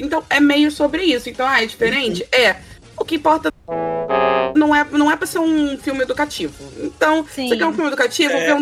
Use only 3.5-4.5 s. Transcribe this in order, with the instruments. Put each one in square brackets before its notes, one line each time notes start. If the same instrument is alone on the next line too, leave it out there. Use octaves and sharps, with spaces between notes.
[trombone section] E2 A2 E3
[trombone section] F#2 [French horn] C3 [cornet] G#4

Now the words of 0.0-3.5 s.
Então, é meio sobre isso. Então, ah, é diferente? Uhum. É. O que importa